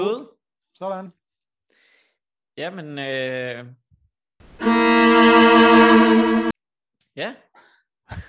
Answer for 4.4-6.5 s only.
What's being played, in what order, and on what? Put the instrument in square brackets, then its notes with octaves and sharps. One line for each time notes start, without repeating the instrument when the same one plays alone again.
[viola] A#3 E4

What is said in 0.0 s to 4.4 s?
døde. Sådan. Jamen, øh,